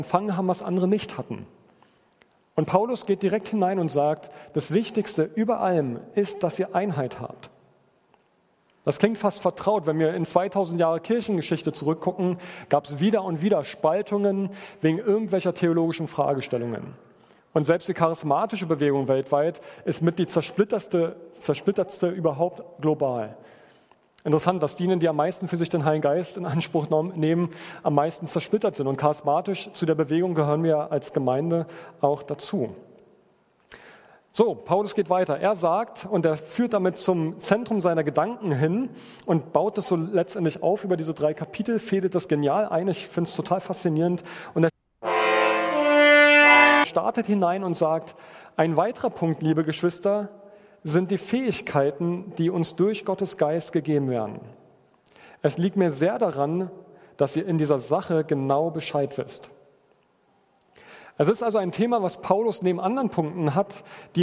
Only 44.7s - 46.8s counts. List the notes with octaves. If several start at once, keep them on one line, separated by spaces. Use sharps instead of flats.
A2 F3
D4
B2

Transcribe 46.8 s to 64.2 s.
startet hinein und sagt, ein weiterer Punkt, liebe Geschwister, sind die Fähigkeiten, die uns durch Gottes Geist gegeben werden. Es liegt mir sehr daran, dass ihr in dieser Sache genau Bescheid wisst. Es ist also ein Thema, was Paulus neben anderen Punkten hat, die